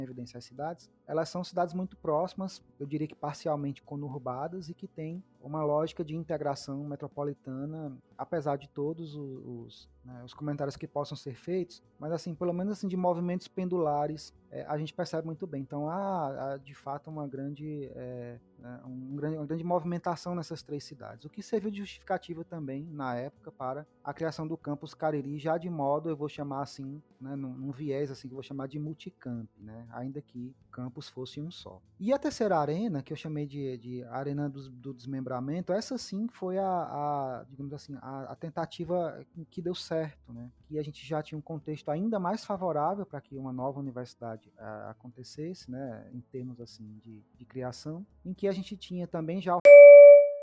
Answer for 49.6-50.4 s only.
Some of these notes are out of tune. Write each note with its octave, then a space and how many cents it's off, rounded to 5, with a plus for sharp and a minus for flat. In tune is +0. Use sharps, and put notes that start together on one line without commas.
D5 -35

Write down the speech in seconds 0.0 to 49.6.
em evidência as cidades, elas são cidades muito próximas, eu diria que parcialmente conurbadas e que têm uma lógica de integração metropolitana, apesar de todos os, os, né, os comentários que possam ser feitos, mas assim, pelo menos assim, de movimentos pendulares, é, a gente percebe muito bem. Então há, há de fato uma grande, é, né, um grande, uma grande movimentação nessas três cidades, o que serviu de justificativa também, na época, para a criação do campus Cariri, já de modo, eu vou chamar assim, né, num, num viés assim, que eu vou chamar de multicamp, né, ainda que o campus fosse um só. E a terceira arena, que eu chamei de, de arena do, do desmembramento, essa sim foi a, a digamos assim, a, a, tentativa que deu certo, né, que a gente já tinha um contexto ainda mais favorável para que uma nova universidade a, eh, acontecesse, né, em termos assim de, de criação, em que a gente tinha também já o